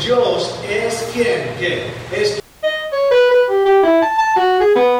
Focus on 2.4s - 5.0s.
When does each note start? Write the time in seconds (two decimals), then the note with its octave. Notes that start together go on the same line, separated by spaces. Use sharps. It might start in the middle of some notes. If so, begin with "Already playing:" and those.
2.64 D#5
2.92 C#5
3.11 B4
3.31 B4
3.49 G4
3.65 G4
3.83 E4
4.02 A5
4.18 A5
4.36 F#4
4.60 G#4
4.75 B3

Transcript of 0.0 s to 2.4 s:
Dios es quien, ¿qué? Es